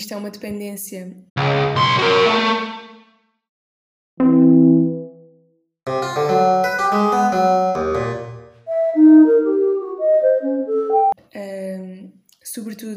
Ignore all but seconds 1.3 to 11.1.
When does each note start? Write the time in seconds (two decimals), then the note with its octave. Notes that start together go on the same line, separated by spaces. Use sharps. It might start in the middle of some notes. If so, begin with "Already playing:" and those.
1.37 C#2
1.75 B1 C6
1.99 F#4 A#4
2.26 A3
4.20 E3 C4
5.87 C3
6.02 F4
6.16 D3
6.29 F#3
6.64 B4
6.79 G4
6.92 G#3
7.12 B3
7.32 F#3
7.75 D#2
7.95 A#2
8.68 E5
8.95 D#4
9.26 A#4
9.44 G4
9.80 F#4
9.99 D#5
10.22 C5
10.42 C#4
10.67 A4
10.92 G5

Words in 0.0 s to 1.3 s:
isto é uma dependência,